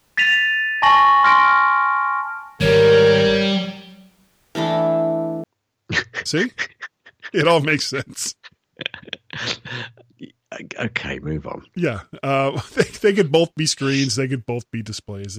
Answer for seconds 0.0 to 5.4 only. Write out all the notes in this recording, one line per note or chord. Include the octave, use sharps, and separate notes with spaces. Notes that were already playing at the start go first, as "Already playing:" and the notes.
A6 B6 D#7 F7
G#5 A5 C#6 A#6 F#7
C6 F6 A#6 D7
G#1 G3 A#4 C#5
E3 A3 D4 E4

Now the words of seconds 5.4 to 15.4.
See, it all makes sense. Okay, move on. Yeah, uh, they, they could both be screens. They could both be displays.